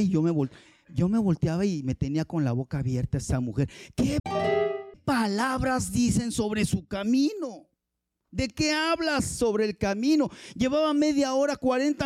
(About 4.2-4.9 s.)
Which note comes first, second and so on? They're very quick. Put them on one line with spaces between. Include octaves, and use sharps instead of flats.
G5 G4 D#5 E5 G#4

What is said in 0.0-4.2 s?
y yo me Yo me volteaba y me tenía con la boca abierta esa mujer. ¿Qué